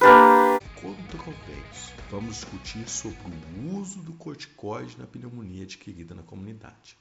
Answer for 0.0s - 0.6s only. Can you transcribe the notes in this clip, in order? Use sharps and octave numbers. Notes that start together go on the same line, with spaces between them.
A#3 D4 G4 B4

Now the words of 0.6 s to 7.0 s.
como controverso. Vamos discutir sobre o uso do corticoide na pneumonia adquirida na comunidade.